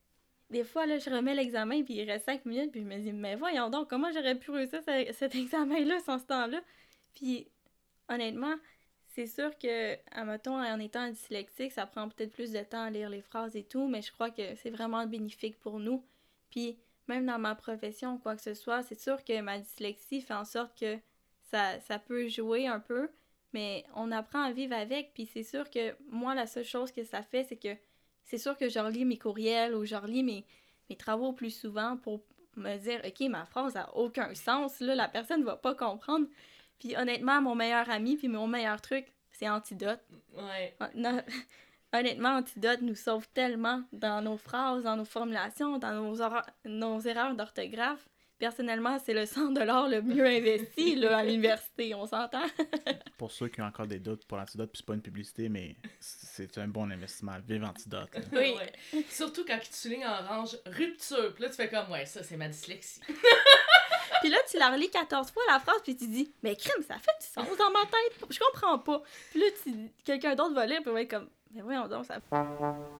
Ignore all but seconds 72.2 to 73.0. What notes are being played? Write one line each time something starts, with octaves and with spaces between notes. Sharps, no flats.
D3
D3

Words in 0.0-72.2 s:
des fois, là, je remets l'examen, puis il reste cinq minutes, puis je me dis, mais voyons donc, comment j'aurais pu réussir ce- cet examen-là sans ce temps-là? Puis, honnêtement, c'est sûr que, admettons, en étant dyslexique, ça prend peut-être plus de temps à lire les phrases et tout, mais je crois que c'est vraiment bénéfique pour nous. Puis, même dans ma profession quoi que ce soit, c'est sûr que ma dyslexie fait en sorte que ça, ça peut jouer un peu, mais on apprend à vivre avec. Puis c'est sûr que moi, la seule chose que ça fait, c'est que c'est sûr que je relis mes courriels ou je relis mes, mes travaux plus souvent pour me dire, OK, ma phrase a aucun sens, là, la personne va pas comprendre. Puis honnêtement, mon meilleur ami, puis mon meilleur truc, c'est Antidote. Ouais. No- Honnêtement, Antidote nous sauve tellement dans nos phrases, dans nos formulations, dans nos, nos erreurs d'orthographe. Personnellement, c'est le 100 le mieux investi là, à l'université, on s'entend? Pour ceux qui ont encore des doutes pour Antidote, puis c'est pas une publicité, mais c'est un bon investissement. Vive Antidote. là. Oui. Ouais. Surtout quand tu soulignes en orange rupture. Puis là, tu fais comme, ouais, ça, c'est ma dyslexie. Puis là, tu la relis 14 fois la phrase, puis tu dis, mais crime, ça fait du sens dans ma tête. Je comprends pas. Puis là, tu- quelqu'un d'autre va lire, puis va être comme, mais voyons donc, ça